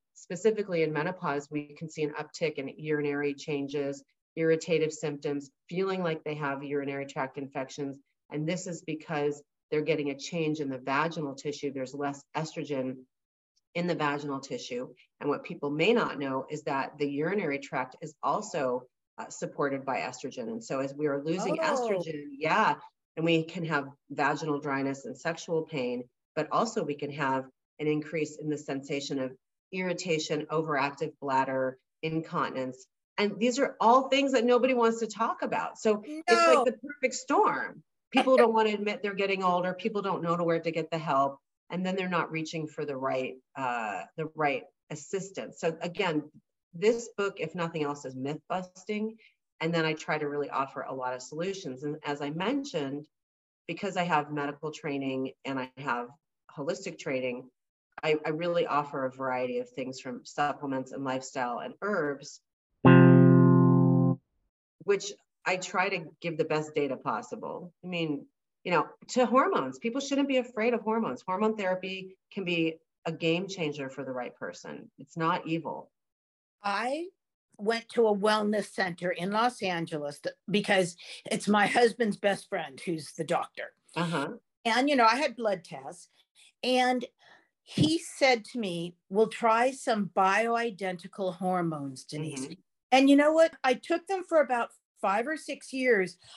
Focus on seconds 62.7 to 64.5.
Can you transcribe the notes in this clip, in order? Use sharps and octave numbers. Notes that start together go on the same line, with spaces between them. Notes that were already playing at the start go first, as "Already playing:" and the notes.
C3 F3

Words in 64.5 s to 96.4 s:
which I try to give the best data possible. I mean, you know, to hormones, people shouldn't be afraid of hormones. Hormone therapy can be a game changer for the right person. It's not evil. I went to a wellness center in Los Angeles because it's my husband's best friend who's the doctor. Uh-huh. And, you know, I had blood tests and he said to me, We'll try some bioidentical hormones, Denise. Mm-hmm. And you know what? I took them for about five or six years.